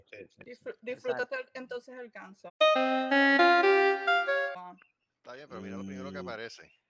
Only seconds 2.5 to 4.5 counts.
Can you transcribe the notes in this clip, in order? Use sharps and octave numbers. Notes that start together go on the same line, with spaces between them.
D#5
C4
C#4
F4
G4
F5
C#5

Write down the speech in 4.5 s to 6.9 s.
ah. Está bien, pero mira lo primero que Mm. aparece.